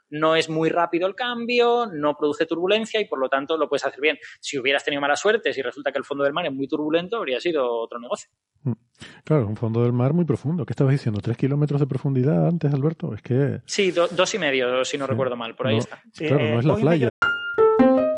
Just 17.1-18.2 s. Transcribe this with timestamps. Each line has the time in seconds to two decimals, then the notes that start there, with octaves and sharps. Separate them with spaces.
17.22 F6
17.58 A4
17.79 C4
17.97 D#5